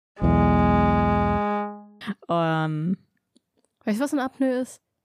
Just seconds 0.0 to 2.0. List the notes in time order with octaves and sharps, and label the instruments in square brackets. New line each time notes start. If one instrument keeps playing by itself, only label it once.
[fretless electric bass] B1 E2 [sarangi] G#3